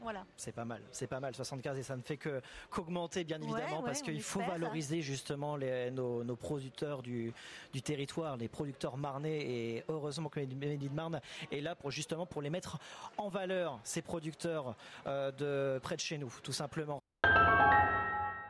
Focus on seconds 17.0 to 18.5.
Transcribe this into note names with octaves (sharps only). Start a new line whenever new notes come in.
G6
E6
C#6
G#5
A#6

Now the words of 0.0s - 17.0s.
Voilà. C'est pas mal, c'est pas mal, 75 et ça ne fait que qu'augmenter bien évidemment Ouais, parce ouais, qu'il faut espère. valoriser justement les, nos, nos producteurs du, du territoire, les producteurs marnais et heureusement que Made in Marne est là pour justement pour les mettre en valeur ces producteurs euh, de près de chez nous, tout simplement.